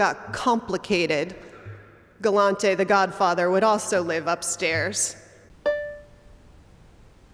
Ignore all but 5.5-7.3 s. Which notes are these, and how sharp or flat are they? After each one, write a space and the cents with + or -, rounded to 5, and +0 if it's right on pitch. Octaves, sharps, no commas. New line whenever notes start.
D5 +0